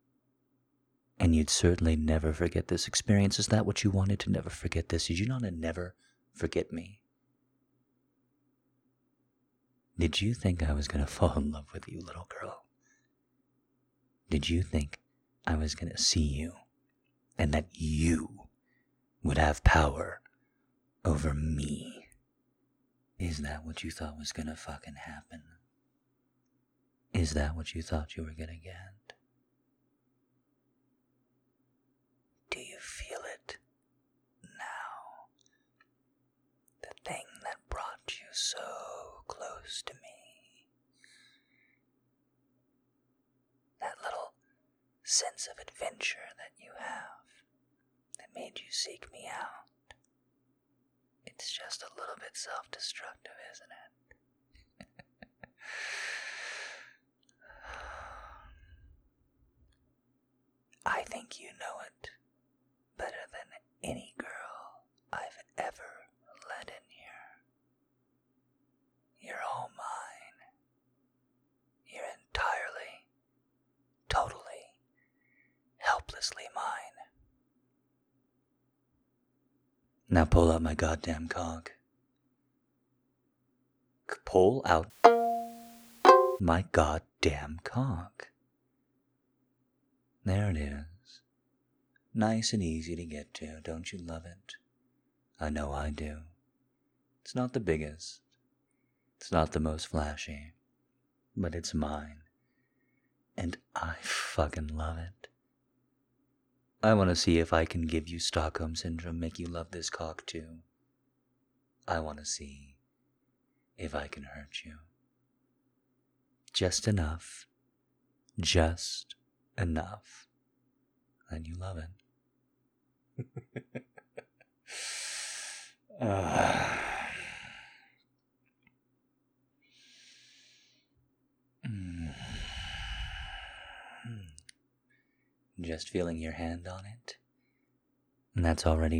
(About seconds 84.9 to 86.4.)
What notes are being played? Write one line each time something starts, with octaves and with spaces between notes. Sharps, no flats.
A#3 F5
F#4 G4 C5